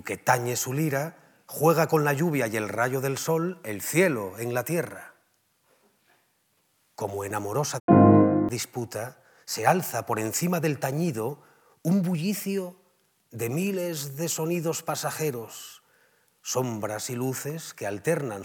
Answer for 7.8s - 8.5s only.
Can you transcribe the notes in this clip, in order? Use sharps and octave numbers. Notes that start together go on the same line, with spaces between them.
G#2 D#3 G#3 C4 F4